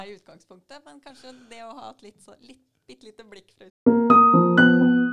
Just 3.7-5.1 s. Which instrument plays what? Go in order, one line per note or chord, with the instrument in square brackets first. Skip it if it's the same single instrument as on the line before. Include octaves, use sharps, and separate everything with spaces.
[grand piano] A#3
A#3 D#6
F3
B3 F#6
B3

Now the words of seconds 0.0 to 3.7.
i utgangspunktet, men kanskje det å ha et litt, så, litt bitte lite blikk fra